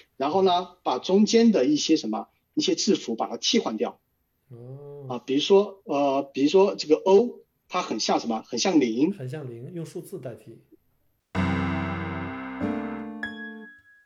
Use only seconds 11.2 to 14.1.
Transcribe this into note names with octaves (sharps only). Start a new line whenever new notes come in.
C2 F#2 C3 E3
A3 A#3 D4
G#6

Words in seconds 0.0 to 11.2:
然后呢，把中间的一些什么一些字符把它替换掉 哦，啊，比如说呃，比如说这个 O，它很像什么？很像零，很像零，用数字代替。